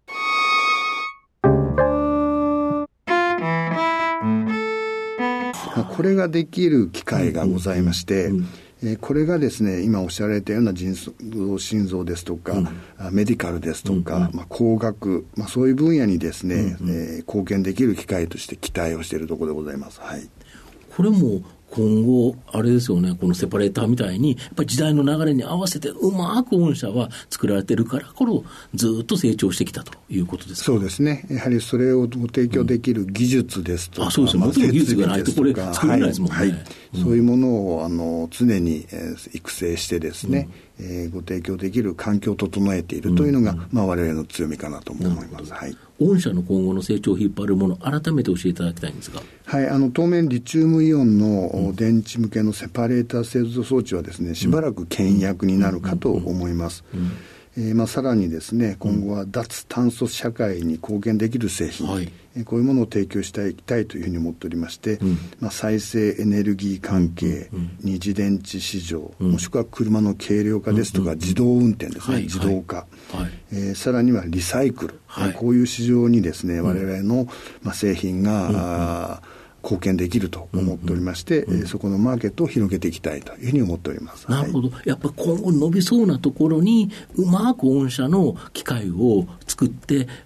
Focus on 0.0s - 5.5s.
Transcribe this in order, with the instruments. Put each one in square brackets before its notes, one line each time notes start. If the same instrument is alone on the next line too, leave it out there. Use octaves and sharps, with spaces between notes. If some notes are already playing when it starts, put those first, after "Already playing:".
[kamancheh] C#6 D#6
[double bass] D2 [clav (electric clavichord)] C#3 G#3 G4
[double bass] D4 [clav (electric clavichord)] C5 D5 G#5
[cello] F4
E3
E4
A2
A4
B3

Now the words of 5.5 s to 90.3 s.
これができる機械がございまして、うんうんえー、これがですね、今おっしゃられたような腎臓、心臓ですとか、うん、メディカルですとか、うんうん、まあ、工学、まあ、そういう分野にですね、うんうん、えー、貢献できる機会として期待をしているところでございます。はい。これも今後、あれですよね、このセパレーターみたいに、やっぱり時代の流れに合わせて、うまく御社は作られてるからこそ、ずっと成長してきたということですそうですね、やはりそれをご提供できる技術ですとか、うん、あそうですね、もちろん技術がないと、これ、作れないですもんね。はい。はいそういうものをあの常に、えー、育成してですね、うん、えー、ご提供できる環境を整えているというのが、うん、まあ、我々の強みかなと思います。はい。御社の今後の成長を引っ張るもの、改めて教えていただきたいんですが。はい、あの、当面、リチウムイオンの電池向けのセパレーター製造装置はですね、しばらく牽引役になるかと思います。えーまあ、さらにですね、今後は脱炭素社会に貢献できる製品、はい、えー、こういうものを提供していきたいというふうに思っておりまして、うん、まあ、再生エネルギー関係、うん、二次電池市場、うん、もしくは車の軽量化ですとか、自動運転ですね、はい、自動化、はい、えー、さらにはリサイクル、はい、こういう市場にですね、我々の、まあ、製品が、うん、貢献できると思っておりまして、うんうん、そこのマーケットを広げていきたいというふうに思っております。なるほど。やっぱ今後伸びそうなところに、うまく御社の機械を作って、